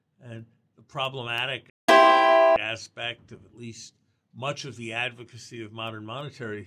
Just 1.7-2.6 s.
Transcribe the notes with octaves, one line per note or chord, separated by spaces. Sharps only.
E4 G4 C5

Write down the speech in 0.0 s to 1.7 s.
And the problematic